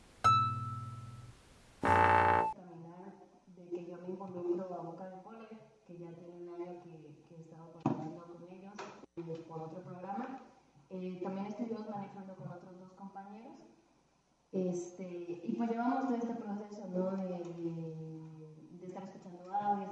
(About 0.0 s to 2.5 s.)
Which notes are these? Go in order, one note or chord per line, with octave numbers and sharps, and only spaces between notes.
G#2 B2 E6
A#1 F#2 G#3 C#4 A5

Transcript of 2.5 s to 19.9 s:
caminar de que yo me involucro a Boca de Pole, que ya tiene un año que, que he estado colaborando con ellos eh, por otro programa, eh, también estuvimos manejando con otros dos compañeros. Este, y pues llevamos todo este proceso ¿no? de, de, estar escuchando audios,